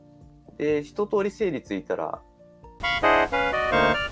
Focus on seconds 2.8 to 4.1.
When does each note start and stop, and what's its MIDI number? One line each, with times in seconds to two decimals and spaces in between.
2.83 2.98 77
2.83 2.98 83
2.83 2.98 85
3.03 3.24 62
3.03 3.24 64
3.03 3.24 68
3.03 3.24 72
3.03 3.24 75
3.03 3.24 78
3.32 3.51 61
3.32 3.51 71
3.32 3.51 77
3.52 3.70 66
3.52 3.70 74
3.52 3.70 75
3.72 3.92 38
3.72 3.92 58
3.72 3.92 63
3.72 3.92 72
3.72 3.92 77
3.72 3.92 85
3.94 4.06 74
3.94 4.06 89